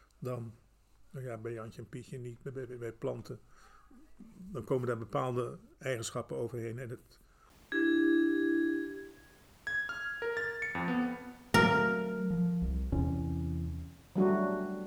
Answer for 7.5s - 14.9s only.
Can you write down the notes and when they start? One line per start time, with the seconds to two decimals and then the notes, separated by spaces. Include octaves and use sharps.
7.72 D4 E4 G4 G#6
9.67 G#6
9.89 F6
10.22 A#4
10.37 A6
10.62 C#7
10.75 F2
10.88 B3
11.54 F#3 A3 A#4
12.30 F3
12.62 C2
12.92 E2 C3 C#4
14.16 F#3 G3 A3 D4 F#4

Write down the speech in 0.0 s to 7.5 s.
dan, nou ja, bij Jantje en Pietje niet, bij, bij, bij planten, dan komen daar bepaalde eigenschappen overheen. En het